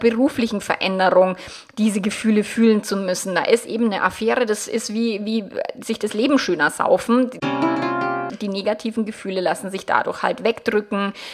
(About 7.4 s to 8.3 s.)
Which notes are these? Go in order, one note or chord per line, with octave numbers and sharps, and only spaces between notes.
C3 G3 A#3 C#4
E4
E4
F4
G4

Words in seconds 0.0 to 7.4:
beruflichen Veränderung diese Gefühle fühlen zu müssen. Da ist eben eine Affäre, das ist wie, wie sich das Leben schöner saufen.